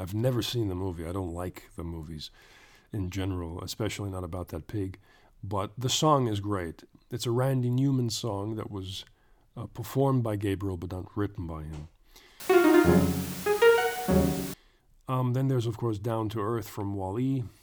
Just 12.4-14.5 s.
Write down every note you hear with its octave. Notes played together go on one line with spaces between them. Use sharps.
F#4
F4
D#4
F4
F2 C#3 F#3
G#4
A#4
F#5
D#2 C#3 F#3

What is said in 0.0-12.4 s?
I've never seen the movie. I don't like the movies in general, especially not about that pig. But the song is great. It's a Randy Newman song that was uh, performed by Gabriel but not written by him.